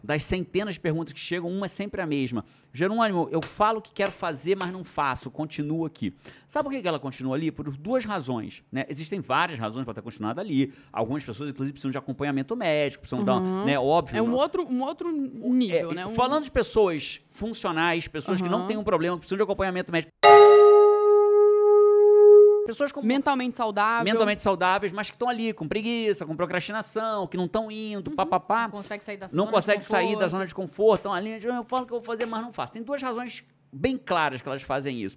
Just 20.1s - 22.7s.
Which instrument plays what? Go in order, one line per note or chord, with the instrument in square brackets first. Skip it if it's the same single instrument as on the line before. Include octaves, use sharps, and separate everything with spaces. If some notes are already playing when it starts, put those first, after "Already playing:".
[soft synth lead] G#4 [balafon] D5 F5 G#5 [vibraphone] D#6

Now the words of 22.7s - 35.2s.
pessoas com mentalmente saudável. mentalmente saudáveis, mas que estão ali com preguiça, com procrastinação, que não estão indo, papapá, Não consegue sair da zona não de consegue sair da zona de conforto, estão ali, eu falo que eu vou fazer, mas não faço. Tem duas razões bem claras que elas fazem isso.